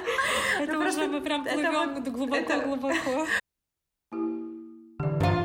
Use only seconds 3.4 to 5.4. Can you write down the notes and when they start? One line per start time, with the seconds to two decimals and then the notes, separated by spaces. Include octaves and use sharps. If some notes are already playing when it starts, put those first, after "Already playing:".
4.12 A#3 E4 G4
5.00 D3 E3 G4 D5
5.20 G2 D4 F4 C5 A#5